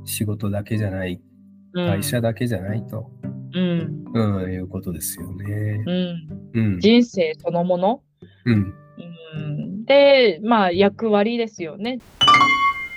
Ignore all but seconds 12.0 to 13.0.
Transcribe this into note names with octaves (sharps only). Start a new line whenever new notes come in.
F#7
D6
C7
C#6